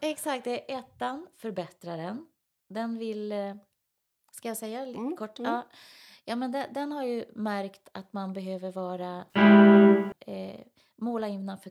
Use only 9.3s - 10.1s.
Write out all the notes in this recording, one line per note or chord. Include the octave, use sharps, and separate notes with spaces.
G3 G#3 E4 G4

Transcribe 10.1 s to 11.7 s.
Eh, måla innanför